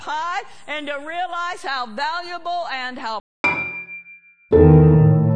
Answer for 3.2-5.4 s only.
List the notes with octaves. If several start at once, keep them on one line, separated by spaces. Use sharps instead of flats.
D7
E2 D#3 A4
A2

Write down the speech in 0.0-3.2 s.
high and to realize how valuable and how